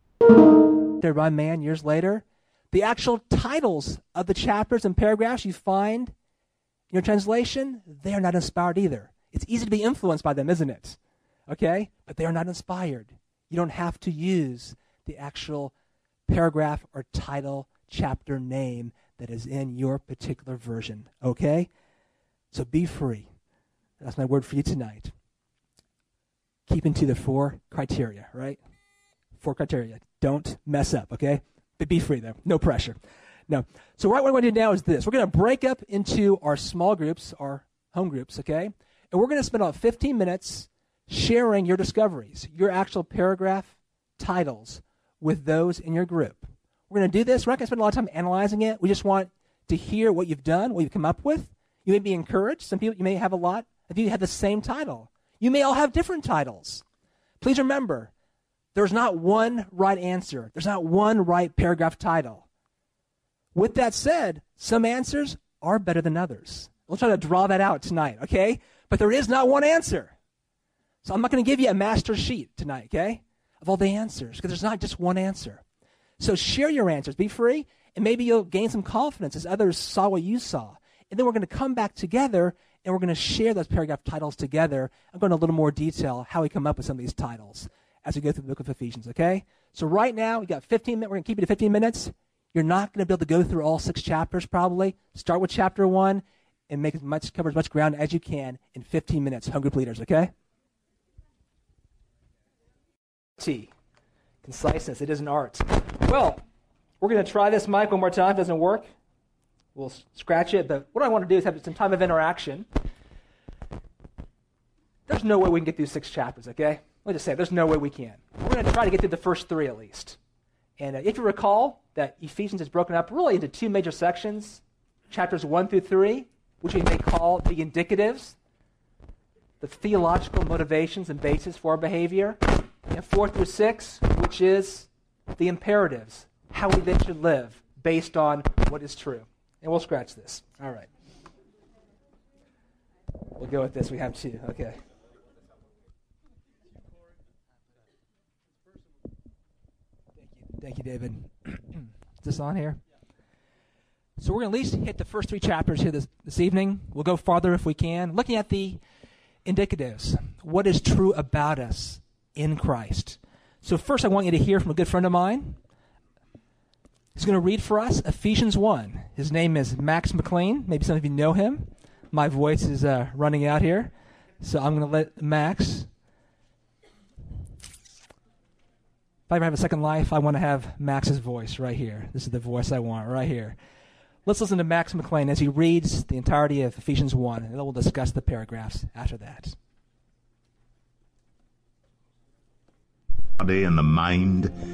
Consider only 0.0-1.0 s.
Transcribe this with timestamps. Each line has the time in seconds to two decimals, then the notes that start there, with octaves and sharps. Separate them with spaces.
0.21 A#4
0.29 A3
0.38 D#4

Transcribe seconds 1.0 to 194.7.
there by man years later. The actual titles of the chapters and paragraphs you find in your translation, they are not inspired either. It's easy to be influenced by them, isn't it? Okay? But they are not inspired. You don't have to use the actual paragraph or title, chapter name that is in your particular version. Okay? So be free. That's my word for you tonight. Keeping to the four criteria, right? Four criteria. Don't mess up, okay? But be free though. No pressure. No. So right what we're going to do now is this. We're going to break up into our small groups, our home groups, okay? And we're going to spend about 15 minutes sharing your discoveries, your actual paragraph titles with those in your group. We're going to do this. We're not going to spend a lot of time analyzing it. We just want to hear what you've done, what you've come up with. You may be encouraged. Some people, you may have a lot of you have the same title. You may all have different titles. Please remember, there's not one right answer. There's not one right paragraph title. With that said, some answers are better than others. We'll try to draw that out tonight, okay? But there is not one answer. So I'm not going to give you a master sheet tonight, okay? Of all the answers, because there's not just one answer. So share your answers. Be free, and maybe you'll gain some confidence as others saw what you saw. And then we're going to come back together and we're going to share those paragraph titles together. I'm going into a little more detail how we come up with some of these titles as we go through the book of Ephesians, okay? So right now, we got 15 minutes. We're going to keep it to 15 minutes. You're not going to be able to go through all six chapters probably. Start with chapter one and make as much, cover as much ground as you can in 15 minutes. Home group leaders, okay? T. Conciseness. It is an art. Well, we're going to try this mic one more time. It doesn't work, we'll scratch it. But what I want to do is have some time of interaction. There's no way we can get through six chapters, okay? Let me just say, there's no way we can. We're going to try to get through the first three at least. And uh, if you recall, that Ephesians is broken up really into two major sections chapters 1 through 3, which we may call the indicatives, the theological motivations and basis for our behavior, and 4 through 6, which is the imperatives, how we then should live based on what is true. And we'll scratch this. All right. We'll go with this. We have two. Okay. Thank you. Thank you, David. is this on here? So we're going to at least hit the first three chapters here this, this evening. We'll go farther if we can. Looking at the indicatives. What is true about us in Christ? So first I want you to hear from a good friend of mine. He's going to read for us Ephesians 1. His name is Max McLean. Maybe some of you know him. My voice is uh, running out here. So I'm going to let Max. If I ever have a second life, I want to have Max's voice right here. This is the voice I want right here. Let's listen to Max McLean as he reads the entirety of Ephesians 1, and then we'll discuss the paragraphs after that. Body and the mind,